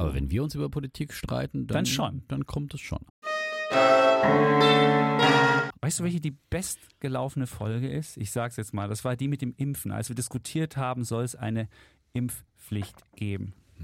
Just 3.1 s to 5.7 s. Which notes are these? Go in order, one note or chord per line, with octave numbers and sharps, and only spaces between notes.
D#5
A2 C3 C#4 E5
D3 A3 C#4
A4
C3 A#4